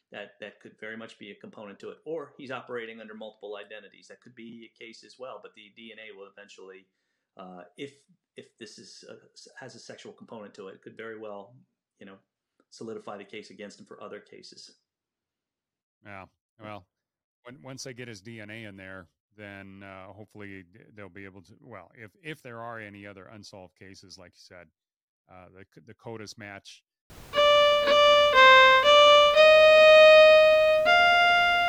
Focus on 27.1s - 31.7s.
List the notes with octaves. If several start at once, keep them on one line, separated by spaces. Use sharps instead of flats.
D5
D5
C5
D5
D#5
F5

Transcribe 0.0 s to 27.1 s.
That that could very much be a component to it, or he's operating under multiple identities. That could be a case as well. But the DNA will eventually, uh, if if this is a, has a sexual component to it, could very well, you know, solidify the case against him for other cases. Yeah. Well, when, once they get his DNA in there, then uh, hopefully they'll be able to. Well, if if there are any other unsolved cases, like you said, uh, the the CODIS match